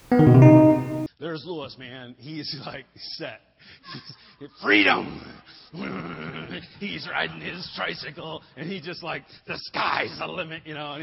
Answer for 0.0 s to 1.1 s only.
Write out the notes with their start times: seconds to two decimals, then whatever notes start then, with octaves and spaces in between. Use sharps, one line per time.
0.12 B3
0.19 D#3
0.27 B2
0.34 C3
0.42 D#4